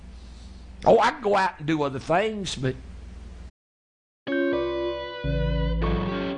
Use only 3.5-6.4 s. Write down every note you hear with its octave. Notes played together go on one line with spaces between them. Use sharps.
C#4 F4 C#5 G6
C2 B4 D5
A1 C#3 D5
B1 G#2 F#3 F4 A4 C#6
C#4 G4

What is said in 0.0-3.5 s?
Oh, I can go out and do other things, but